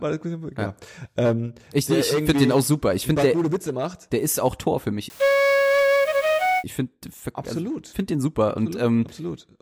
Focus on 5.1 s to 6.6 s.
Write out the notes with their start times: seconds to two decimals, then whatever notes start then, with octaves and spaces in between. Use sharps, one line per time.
5.20 C#5
6.06 D#5
6.14 C#5
6.23 D#5
6.40 F#5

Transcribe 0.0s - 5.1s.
War das Chris Hemsworth? Ja. Ja. Ähm, ich ich finde den auch super. Ich finde der gute Witze macht. der ist auch Tor für mich.